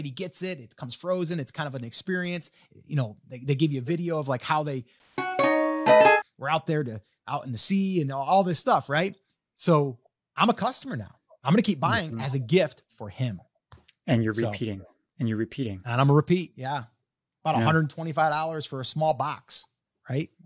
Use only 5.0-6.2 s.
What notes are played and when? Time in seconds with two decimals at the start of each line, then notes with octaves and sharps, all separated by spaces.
5.18 F#4
5.39 D#4 C#5
5.86 A3 B4 D#5
6.00 G#4 A4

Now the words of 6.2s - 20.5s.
were out there to out in the sea and all, all this stuff, right? So I'm a customer now. I'm going to keep buying mm-hmm. as a gift for him. And you're so, repeating. And you're repeating. And I'm a repeat. Yeah. About yeah. $125 for a small box. Right.